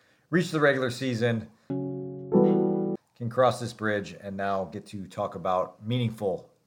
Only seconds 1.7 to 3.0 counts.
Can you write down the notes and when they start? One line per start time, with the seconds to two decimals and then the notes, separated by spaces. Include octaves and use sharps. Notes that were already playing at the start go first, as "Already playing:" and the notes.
Already playing: C#3 F#3 C#4
2.32 E3 G3 B3 F#4 A4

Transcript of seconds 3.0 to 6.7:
can cross this bridge, and now get to talk about meaningful